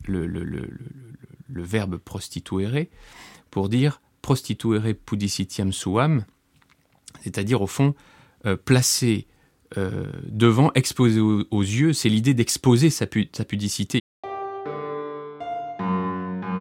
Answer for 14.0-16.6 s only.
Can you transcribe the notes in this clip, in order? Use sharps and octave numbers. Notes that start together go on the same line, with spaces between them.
G4
D3
F5
F#2
F#2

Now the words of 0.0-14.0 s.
le, le verbe prostituere pour dire prostituere pudicitiam suam, c'est-à-dire au fond euh, placer euh, devant, exposer aux, yeux, c'est l'idée d'exposer sa, pudicité